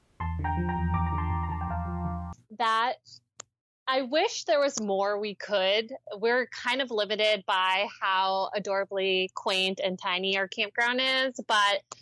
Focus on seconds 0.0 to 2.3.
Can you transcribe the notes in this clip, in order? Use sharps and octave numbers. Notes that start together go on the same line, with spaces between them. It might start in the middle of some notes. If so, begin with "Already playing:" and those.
E2 A5 C6
D3
G5 A#5
F3
G5 A#5
E2
E2 A#5 D6
A#5
D3
A5 C6
E2
A#5
D3 A5
G5
E2 F5 A5
F3
D3